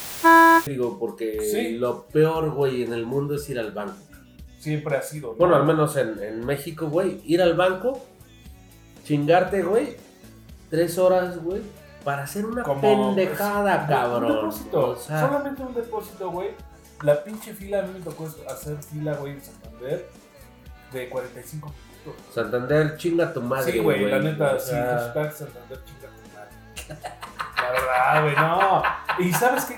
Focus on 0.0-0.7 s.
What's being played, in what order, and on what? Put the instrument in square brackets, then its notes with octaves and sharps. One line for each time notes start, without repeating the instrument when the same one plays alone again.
[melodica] E4